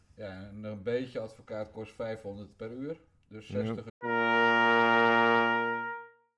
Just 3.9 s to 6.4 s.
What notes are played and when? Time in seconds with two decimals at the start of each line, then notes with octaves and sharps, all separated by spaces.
4.04 A#2 A#4